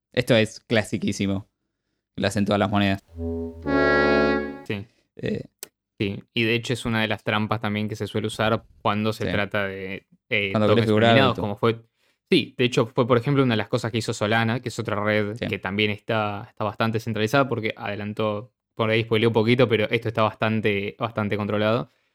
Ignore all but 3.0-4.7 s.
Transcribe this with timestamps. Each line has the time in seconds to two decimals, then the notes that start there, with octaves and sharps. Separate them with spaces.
3.11 E2
3.65 D2 A3 C#4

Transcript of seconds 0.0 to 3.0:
Esto es clasiquísimo. Lo hacen todas las monedas.